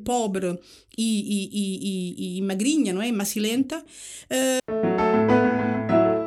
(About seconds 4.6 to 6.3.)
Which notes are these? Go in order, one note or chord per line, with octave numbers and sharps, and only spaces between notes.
A3
F#3
A3 A4
A2
A3 B3 B4
A2
A2
A2
F#3 E4 E5
A3